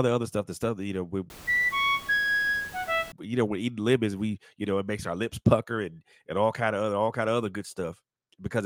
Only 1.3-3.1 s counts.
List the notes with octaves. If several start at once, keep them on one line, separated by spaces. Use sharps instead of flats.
B6
C#6
G#6
F#5
E5